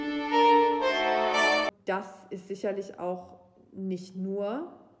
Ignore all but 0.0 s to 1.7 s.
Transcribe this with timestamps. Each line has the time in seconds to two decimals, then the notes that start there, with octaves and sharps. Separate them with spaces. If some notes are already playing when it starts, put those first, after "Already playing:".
Already playing: D4 A4
0.33 A#4
0.82 A3 D#4 F#4 A4 C5
1.34 D5